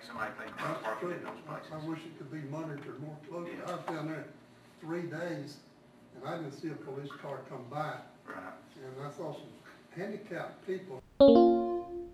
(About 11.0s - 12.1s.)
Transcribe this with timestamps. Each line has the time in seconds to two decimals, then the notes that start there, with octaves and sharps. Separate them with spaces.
11.20 C#4
11.28 A#3
11.35 F4